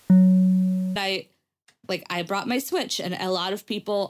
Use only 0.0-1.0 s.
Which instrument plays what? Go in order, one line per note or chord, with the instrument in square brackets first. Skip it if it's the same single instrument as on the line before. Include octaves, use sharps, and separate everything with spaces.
[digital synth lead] F#3